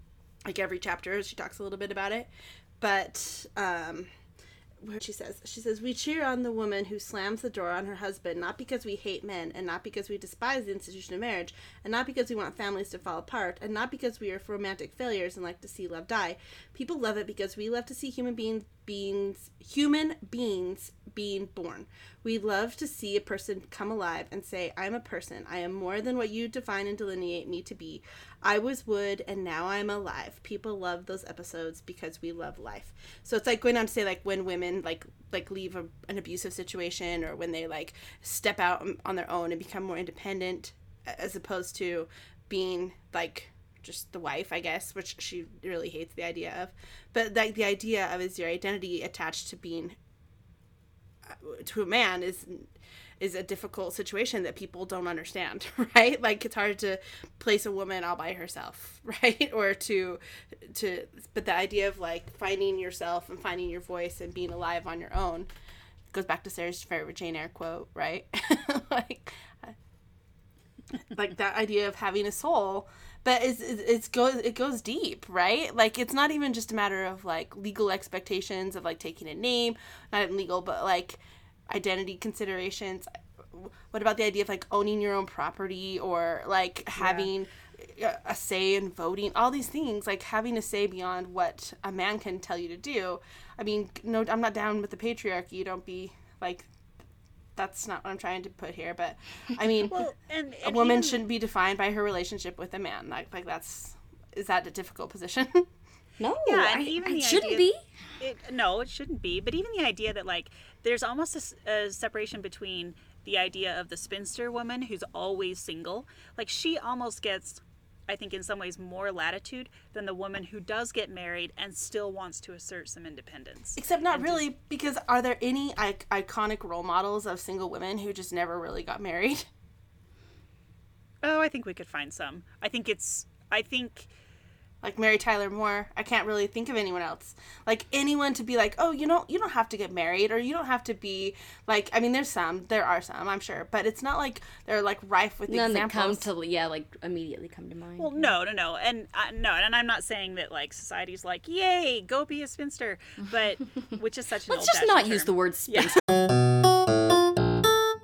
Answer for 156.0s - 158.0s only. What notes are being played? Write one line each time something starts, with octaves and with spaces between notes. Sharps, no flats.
F#3
B2
F#4
A2
F4
A#1
A4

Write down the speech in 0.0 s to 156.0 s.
like every chapter she talks a little bit about it. But um where she says. She says we cheer on the woman who slams the door on her husband not because we hate men and not because we despise the institution of marriage and not because we want families to fall apart and not because we are romantic failures and like to see love die. People love it because we love to see human beings beings human beings being born. We love to see a person come alive and say i'm a person. I am more than what you define and delineate me to be. I was wood and now i'm alive. People love those episodes because we love life. So it's like going on to say like when women like like leave a, an abusive situation or when they like step out on- on their own and become more independent as opposed to being like just the wife i guess which she really hates the idea of. But like the idea of is your identity attached to being uh, to a man is is a difficult situation that people don't understand right? Like it's hard to place a woman all by herself right? Or to to but the idea of like finding yourself and finding your voice and being alive on your own goes back to sarah's favorite jane eyre quote right? Like like that idea of having a soul but it's, it's it's goes it goes deep right? Like it's not even just a matter of like legal expectations of like taking a name not legal but like identity considerations. What about the idea of like owning your own property or like having a- a say in voting? All these things like having a say beyond what a man can tell you to do. I mean no i'm not down with the patriarchy. Don't be like that's not what i'm trying to put here but i mean Well, and, a woman even- shouldn't be defined by her relationship with a man. Like, like that's is that a difficult position? No, Yeah, and I, even I the shouldn't idea- be. It, no, it shouldn't be. But even the idea that like there's almost a separation between the idea of the spinster woman who's always single, like she almost gets, I think, in some ways more latitude than the woman who does get married and still wants to assert some independence. Except not really, because are there any I- iconic role models of single women who just never really got married? Oh, I think we could find some. I think it's. I think Like Mary Tyler Moore, I can't really think of anyone else. Like anyone to be like, oh, you know, you don't have to get married, or you don't have to be like. I mean, there's some, there are some, I'm sure, but it's not like they're like rife with examples. None that come to yeah, like immediately come to mind. Well, no, no, no, and uh, no, and I'm not saying that like society's like, yay, go be a spinster, but which is such an Let's just old-fashioned not use the word spinster.